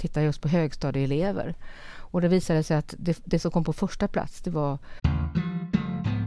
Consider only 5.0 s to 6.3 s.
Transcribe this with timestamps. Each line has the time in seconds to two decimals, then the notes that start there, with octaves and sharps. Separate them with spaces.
5.04 A1 D#2 C#3
5.35 E3 F3 G3
5.73 F#1 F3 G3 A3
6.04 C2 G#2 F3 B3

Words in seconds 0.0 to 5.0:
tittade just på högstadieelever. Och det visade sig att det, det, som kom på första plats det var